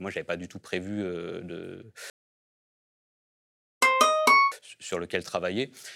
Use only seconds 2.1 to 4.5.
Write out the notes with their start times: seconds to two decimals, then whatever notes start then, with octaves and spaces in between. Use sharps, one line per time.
3.82 C5
4.01 D#5
4.27 C#6